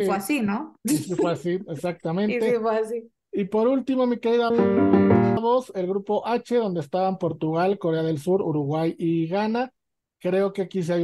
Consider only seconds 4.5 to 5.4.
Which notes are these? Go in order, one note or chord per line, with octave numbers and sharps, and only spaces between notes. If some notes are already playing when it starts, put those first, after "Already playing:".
Already playing: A#3
G3
G2
G3
A#2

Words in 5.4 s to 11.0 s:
voz, el grupo H, donde estaban Portugal, Corea del Sur, Uruguay y Ghana. Creo que aquí sí hay